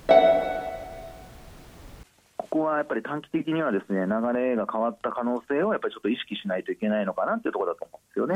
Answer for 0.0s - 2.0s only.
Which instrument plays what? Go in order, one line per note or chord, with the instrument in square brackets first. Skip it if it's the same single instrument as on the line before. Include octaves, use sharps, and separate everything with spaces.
[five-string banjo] E5 F#5